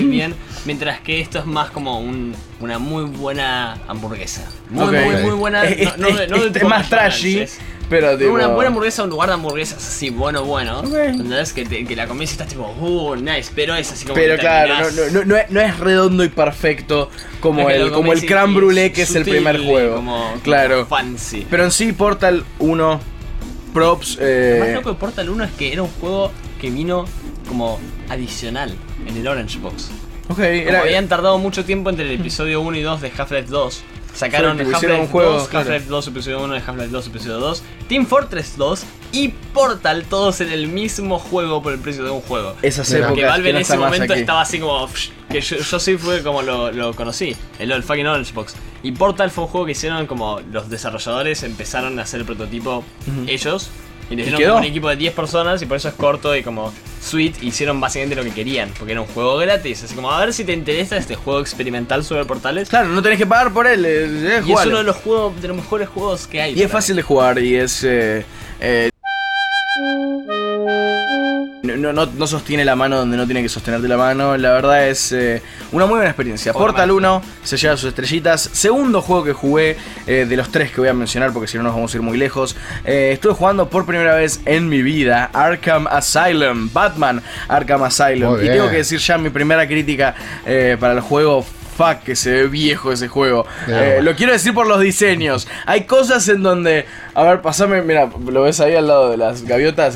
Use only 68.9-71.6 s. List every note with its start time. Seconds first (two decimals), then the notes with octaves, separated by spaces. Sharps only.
69.04 G5
69.78 C#4
70.28 G#3 D#5
70.65 G5
71.09 C#4